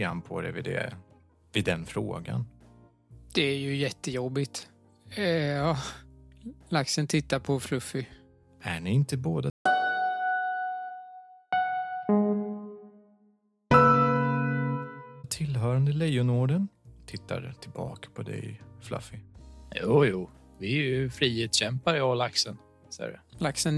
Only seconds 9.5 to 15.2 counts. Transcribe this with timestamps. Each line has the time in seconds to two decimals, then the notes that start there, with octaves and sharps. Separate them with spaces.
9.65 F#5
11.52 F#5
12.09 G#3
13.71 C#3 A#3 B4 E6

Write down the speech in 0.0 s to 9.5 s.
grann på det vid, det, vid den frågan. Det är ju jättejobbigt. Eh, Ja, laxen tittar på Fluffy. Är ni inte båda